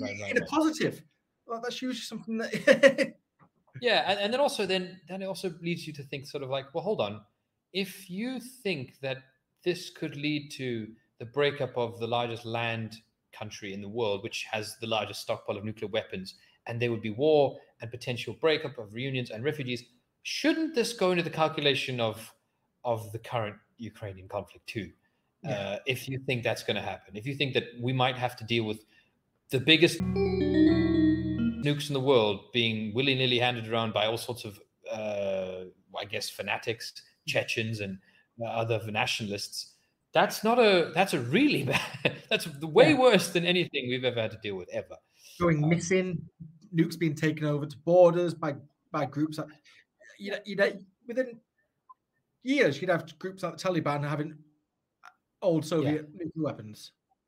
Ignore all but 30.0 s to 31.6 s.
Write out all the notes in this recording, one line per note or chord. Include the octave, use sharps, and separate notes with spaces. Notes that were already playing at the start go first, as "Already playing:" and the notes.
Already playing: E2 B2 F#3
G4
F#4
D4
D#4
E2 B2 F#3 E4
D#4
A#3